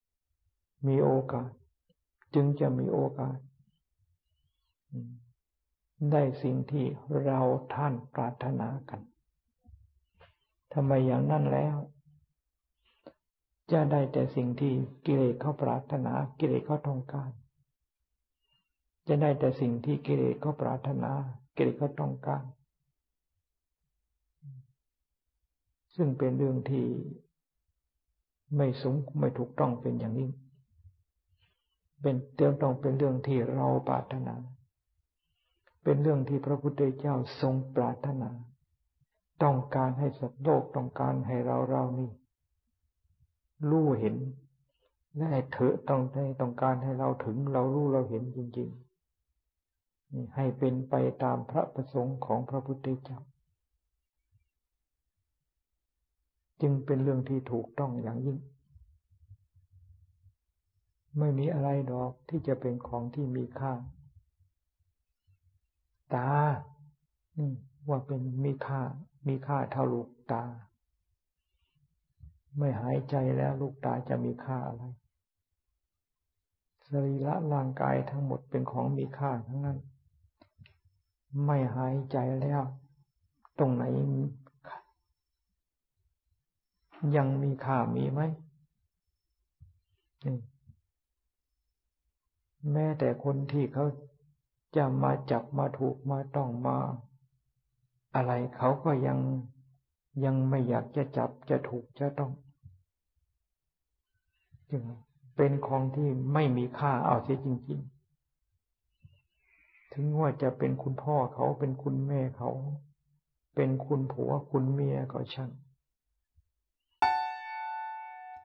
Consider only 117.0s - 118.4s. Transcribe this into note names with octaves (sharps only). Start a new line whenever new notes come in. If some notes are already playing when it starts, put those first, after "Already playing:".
F#5 A5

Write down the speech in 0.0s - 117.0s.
มีโอกาสจึงจะมีโอกาสได้สิ่งที่เราท่านปรารถนากันทำไมอย่างนั้นแล้วจะได้แต่สิ่งที่กิเลสเขาปรารถนา กิเลสเขาต้องการจะได้แต่สิ่งที่กิเลสเขาปรารถนากิเลสเขาต้องการซึ่งเป็นเรื่องที่ไม่สมไม่ถูกต้องเป็นอย่างยิ่งเป็นเตือนต้องเป็นเรื่องที่เราปรารถนาเป็นเรื่องที่พระพุทธเจ้าทรงปรารถนาต้องการให้สัตว์โลกต้องการให้เราเรานี่รู้เห็นและเถอะต้องให้ต้องการให้เราถึงเรารู้เราเห็นจริง ๆให้เป็นไปตามพระประสงค์ของพระพุทธเจ้าจึงเป็นเรื่องที่ถูกต้องอย่างยิ่งไม่มีอะไรดอกที่จะเป็นของที่มีค่าตานี่ว่าเป็นมีค่ามีค่าเท่าลูกตาไม่หายใจแล้วลูกตาจะมีค่าอะไรสรีระร่างกายทั้งหมดเป็นของมีค่าทั้งนั้นไม่หายใจแล้วตรงไหนยังมีค่ามีไหมนี่แม้แต่คนที่เขาจะมาจับมาถูกมาต้องมาอะไรเขาก็ยังยังไม่อยากจะจับจะถูกจะต้องจึงเป็นของที่ไม่มีค่าเอาเสียจริงถึงว่าจะเป็นคุณพ่อเขาเป็นคุณแม่เขาเป็นคุณผัวคุณเมียก็ช่าง